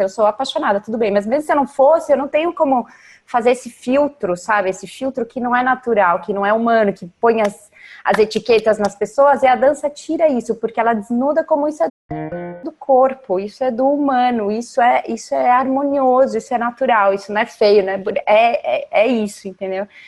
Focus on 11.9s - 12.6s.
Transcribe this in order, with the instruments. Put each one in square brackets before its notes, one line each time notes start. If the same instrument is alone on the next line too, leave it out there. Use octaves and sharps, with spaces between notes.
[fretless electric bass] D#3 [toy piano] F5
[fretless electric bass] F3 [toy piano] C5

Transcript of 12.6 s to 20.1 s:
do corpo, isso é do humano, isso é, isso é harmonioso, isso é natural, isso não é feio, né? É, é, é isso, entendeu?